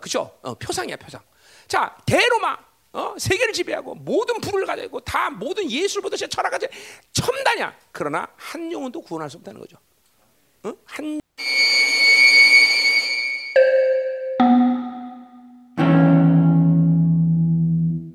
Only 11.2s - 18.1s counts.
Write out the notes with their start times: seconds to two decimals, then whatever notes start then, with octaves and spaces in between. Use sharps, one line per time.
11.43 C#7 D7
13.56 C5
14.40 B3
15.78 E2 D#3 E3 C#4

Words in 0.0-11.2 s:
그죠? 어, 표상이야, 표상. 자, 대로마 어? 세계를 지배하고 모든 불을 가지고 다 모든 보듯이 철학까지 첨단이야. 그러나 한 영혼도 구원할 수 없다는 거죠. 어? 한